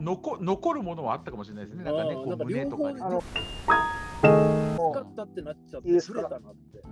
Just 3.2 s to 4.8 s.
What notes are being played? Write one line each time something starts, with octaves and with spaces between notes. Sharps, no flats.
F7
A#5 D#6 G#6
D#3 A3 G#4 D#5 E7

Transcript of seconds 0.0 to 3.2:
残残るものはあったかもしれないですね。なんかね、こあーなんかう胸両方でとかに。